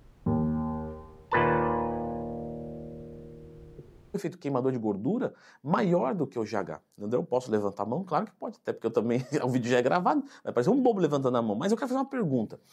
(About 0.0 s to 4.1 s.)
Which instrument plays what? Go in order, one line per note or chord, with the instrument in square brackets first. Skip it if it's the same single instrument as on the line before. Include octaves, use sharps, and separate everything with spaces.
[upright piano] D#2
[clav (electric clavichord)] D#2 A#2 B4 A5